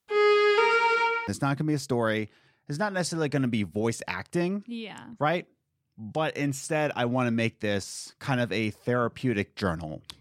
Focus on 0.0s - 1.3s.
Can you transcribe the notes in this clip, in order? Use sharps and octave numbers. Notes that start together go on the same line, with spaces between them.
G#4
A#4